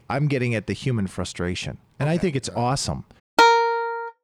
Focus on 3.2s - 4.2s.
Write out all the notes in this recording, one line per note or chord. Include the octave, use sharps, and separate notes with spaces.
A#4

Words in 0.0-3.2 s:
I'm getting at the human frustration. And I think it's awesome.